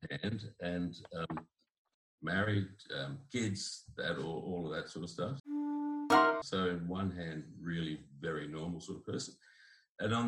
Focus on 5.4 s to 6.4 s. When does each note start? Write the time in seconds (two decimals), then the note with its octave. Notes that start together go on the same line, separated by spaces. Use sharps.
5.46 D4
6.10 D#4 A#4 E5 F#5 C6 D6 F6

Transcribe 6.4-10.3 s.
So, in one hand, really very normal sort of person. And on